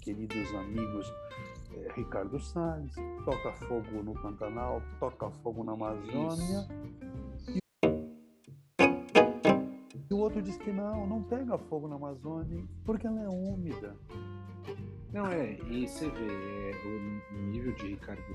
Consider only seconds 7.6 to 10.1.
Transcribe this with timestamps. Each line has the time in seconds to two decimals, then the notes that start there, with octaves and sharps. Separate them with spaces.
7.83 D#2
8.79 F3 B3 C#4 C#5 D#6
9.15 A#3 B3 D#4 F#4 G#4 B4
9.45 D#3 G3 C4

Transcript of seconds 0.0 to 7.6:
queridos amigos eh, Ricardo Salles, toca fogo no Pantanal, toca fogo na Amazônia. E